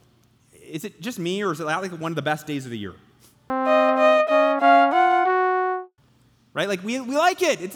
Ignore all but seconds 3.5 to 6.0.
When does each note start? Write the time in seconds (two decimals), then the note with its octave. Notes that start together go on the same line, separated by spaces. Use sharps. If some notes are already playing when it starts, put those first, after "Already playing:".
Already playing: C4
3.67 D#5
3.98 D#5
4.29 C#4 D#5
4.61 C#4 F5
4.93 F4 F#5
5.25 F#4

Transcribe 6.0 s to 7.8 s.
Right? Like we, we like it. It's,